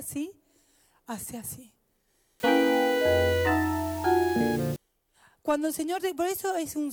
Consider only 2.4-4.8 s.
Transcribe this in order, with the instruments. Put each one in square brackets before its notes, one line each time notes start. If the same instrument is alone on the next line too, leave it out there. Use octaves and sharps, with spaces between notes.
[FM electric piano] A#3 G#4 G5 [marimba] C#4 E4 [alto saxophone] B4
[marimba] F2 D#5
[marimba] D#4 F#5 C6 [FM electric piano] E5 A5 A#5
[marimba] F4 F#4 F#5 [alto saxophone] G#5
[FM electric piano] A#2 D3
[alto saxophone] F3